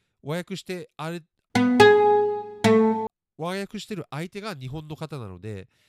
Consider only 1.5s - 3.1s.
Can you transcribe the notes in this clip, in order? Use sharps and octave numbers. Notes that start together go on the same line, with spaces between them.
B3
G#4
A3